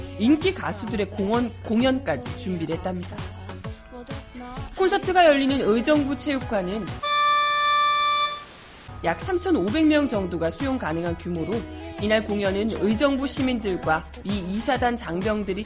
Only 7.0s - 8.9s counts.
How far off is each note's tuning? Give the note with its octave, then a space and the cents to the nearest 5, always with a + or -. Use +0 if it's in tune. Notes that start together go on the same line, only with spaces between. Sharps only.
D5 +0 D6 +0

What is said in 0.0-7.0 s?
인기 가수들의 공연, 공연까지 준비를 했답니다. 콘서트가 열리는 의정부 체육관은